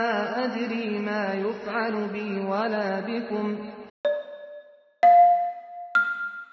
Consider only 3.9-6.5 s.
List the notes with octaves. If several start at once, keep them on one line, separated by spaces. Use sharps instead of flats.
D5
F5
F6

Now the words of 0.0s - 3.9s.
أَدْرِي مَا يُفْعَلُ بِي وَلَا بِكُمْ